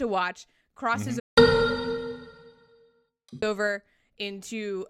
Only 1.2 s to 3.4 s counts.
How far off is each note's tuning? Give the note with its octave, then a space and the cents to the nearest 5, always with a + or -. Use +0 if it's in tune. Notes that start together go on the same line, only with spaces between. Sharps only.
A#4 -10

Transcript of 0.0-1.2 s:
to watch. Crosses